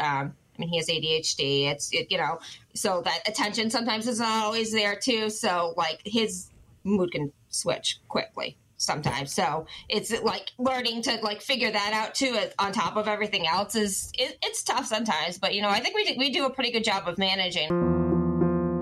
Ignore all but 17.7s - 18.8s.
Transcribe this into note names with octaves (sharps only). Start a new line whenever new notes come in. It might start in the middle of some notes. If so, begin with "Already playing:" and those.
Already playing: F3
E2
F3
F3